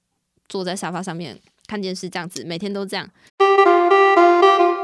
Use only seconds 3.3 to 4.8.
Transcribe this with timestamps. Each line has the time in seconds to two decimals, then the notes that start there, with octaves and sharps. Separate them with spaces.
3.40 G4
3.58 G4
3.65 F4
3.91 G4
4.17 F4
4.42 G4
4.59 F4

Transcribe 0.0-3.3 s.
坐在沙发上面看电视这样子，每天都这样。